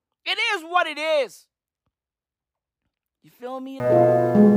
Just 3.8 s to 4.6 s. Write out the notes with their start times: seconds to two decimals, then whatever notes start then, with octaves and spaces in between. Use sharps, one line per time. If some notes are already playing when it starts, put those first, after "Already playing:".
Already playing: B2
3.90 F4 A4
4.35 G#3